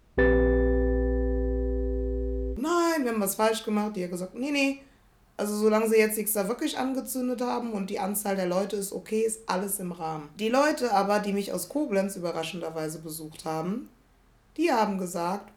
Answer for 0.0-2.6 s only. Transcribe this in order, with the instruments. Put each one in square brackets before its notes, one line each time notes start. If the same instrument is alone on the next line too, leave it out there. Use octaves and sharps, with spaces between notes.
[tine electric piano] A#1 C4 G4 B4 A6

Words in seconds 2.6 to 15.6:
nein, wir haben was falsch gemacht. Die haben gesagt, nee, nee, also solange sie jetzt nichts da wirklich angezündet haben und die Anzahl der Leute ist okay, ist alles im Rahmen. Die Leute aber, die mich aus Koblenz überraschenderweise besucht haben, die haben gesagt,